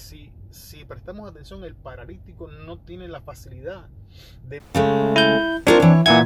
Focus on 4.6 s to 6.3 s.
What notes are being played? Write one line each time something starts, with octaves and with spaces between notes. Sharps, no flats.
C#3 G#3 A3
E4 G6
C4 D4 F4 A#4 C#5
E3 C#5
A#2 E3 E5 F#5 G#5 G#6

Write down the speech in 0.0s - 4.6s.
si, si prestamos atención el paralítico no tiene la facilidad de